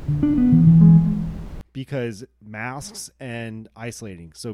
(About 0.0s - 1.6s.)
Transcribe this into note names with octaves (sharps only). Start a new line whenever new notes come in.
D3
D4
B3
E3
E3
G#3